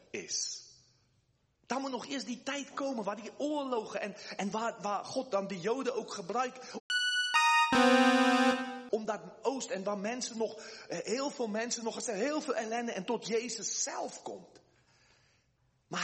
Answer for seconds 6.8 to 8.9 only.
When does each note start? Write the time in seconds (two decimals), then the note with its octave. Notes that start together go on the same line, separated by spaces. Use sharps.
6.90 F#6
7.34 A#5 D#6
7.72 B3 C4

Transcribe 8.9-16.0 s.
om dat oost en waar mensen nog, eh, heel veel mensen nog, heel veel ellende en tot Jezus zelf komt. Maar